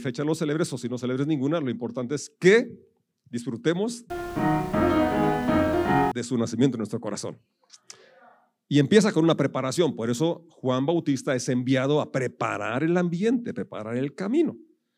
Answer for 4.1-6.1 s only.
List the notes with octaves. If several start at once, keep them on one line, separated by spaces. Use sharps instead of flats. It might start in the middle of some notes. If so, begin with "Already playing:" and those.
Already playing: F4
D#3 F#3
F2 D#4
F4
D#4
B3
D#3 G#3
B3
F2 D#4
F4
C#3 F#3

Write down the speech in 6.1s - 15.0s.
de su nacimiento en nuestro corazón. Y empieza con una preparación. Por eso Juan Bautista es enviado a preparar el ambiente, preparar el camino.